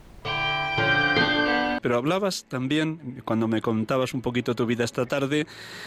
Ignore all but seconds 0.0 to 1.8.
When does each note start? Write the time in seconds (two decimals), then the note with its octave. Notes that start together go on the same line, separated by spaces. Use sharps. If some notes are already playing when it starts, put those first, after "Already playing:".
0.25 D3 E4 G5
0.78 D3 F3 C#4 G6
1.16 F3 D4 A4 C6
1.45 B3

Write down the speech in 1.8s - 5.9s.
Pero hablabas también, cuando me contabas un poquito tu vida esta tarde,